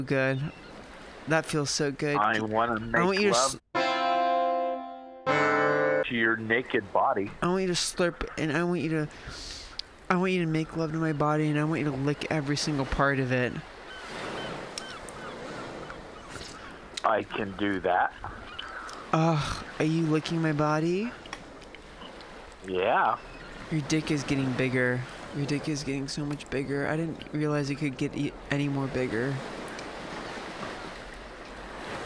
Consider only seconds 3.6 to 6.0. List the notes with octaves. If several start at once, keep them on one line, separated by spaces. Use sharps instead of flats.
C4 E4 F4
G#2 D3 C4